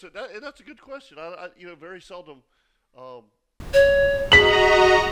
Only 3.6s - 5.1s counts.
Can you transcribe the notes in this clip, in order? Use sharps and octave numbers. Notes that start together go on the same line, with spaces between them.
C#5
F#4 G#4 D#5 A#5 B6 F#7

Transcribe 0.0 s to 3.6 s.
That's a, that, and that's a good question. I, I, you know, very seldom. Um,